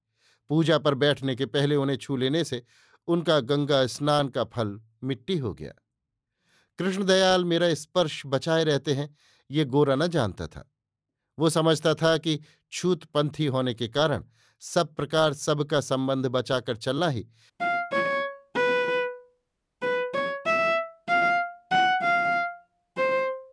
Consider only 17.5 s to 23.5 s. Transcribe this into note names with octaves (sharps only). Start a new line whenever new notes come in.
F5
C#5
B4
B4
C#5
E5
F5
F#5
F5
C5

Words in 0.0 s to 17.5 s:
पूजा पर बैठने के पहले उन्हें छू लेने से उनका गंगा स्नान का फल मिट्टी हो गया। कृष्णदयाल मेरा स्पर्श बचाए रहते हैं, ये गोरा न जानता था। वो समझता था कि छूतपंथी होने के कारण सब प्रकार सबका संबंध बचाकर चलना ही